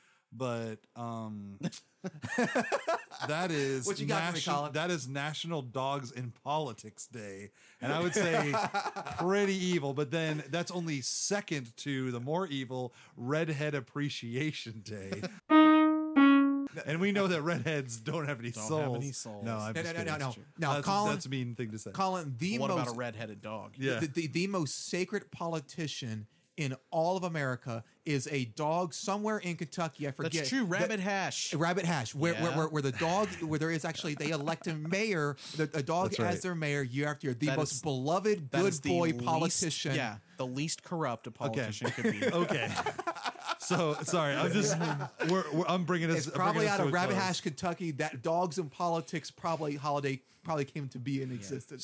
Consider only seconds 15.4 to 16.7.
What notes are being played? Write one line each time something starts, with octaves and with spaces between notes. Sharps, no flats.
D#4
C#4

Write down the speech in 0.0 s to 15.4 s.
but um, that is What you got for me, nation- Colin? that is National Dogs in Politics Day, and I would say pretty evil. But then that's only second to the more evil Redhead Appreciation Day,